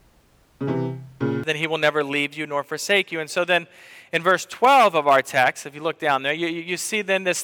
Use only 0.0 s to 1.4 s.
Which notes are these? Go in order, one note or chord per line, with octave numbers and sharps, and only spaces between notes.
C#3
C3 E3
A#2 C#3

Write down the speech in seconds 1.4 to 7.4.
then he will never leave you nor forsake you. And so then in verse 12 of our text, if you look down there, you, you see then this,